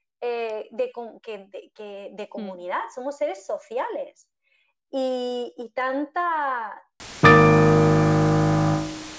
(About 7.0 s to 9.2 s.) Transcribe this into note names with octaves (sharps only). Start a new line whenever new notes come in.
G#1 A#3 D6 D#6 A6 D7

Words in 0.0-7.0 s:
eh, de, mm. comunidad, somos seres sociales. Y, tanta